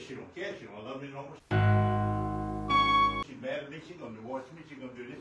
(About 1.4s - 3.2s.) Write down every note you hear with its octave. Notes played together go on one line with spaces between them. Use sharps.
G#1 F#4 F#6
C#4 C#6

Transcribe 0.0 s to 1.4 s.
She don't care. She don't love me no more.